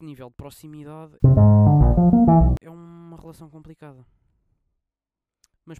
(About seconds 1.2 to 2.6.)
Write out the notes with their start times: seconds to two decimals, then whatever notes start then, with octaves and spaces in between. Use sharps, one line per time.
1.24 C3
1.37 G#2
1.66 D3
1.81 A#1
1.97 F3
2.13 A#3
2.27 E3
2.40 B1